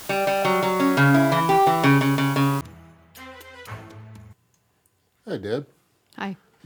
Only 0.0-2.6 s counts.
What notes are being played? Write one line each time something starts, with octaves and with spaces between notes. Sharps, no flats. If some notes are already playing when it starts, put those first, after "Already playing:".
G3
G3
F#3
F#3
C#4
C#3
E4
E3
G4
E3
C#3
C#3
C#3
C#3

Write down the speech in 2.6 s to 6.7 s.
Hi, Deb. Hi.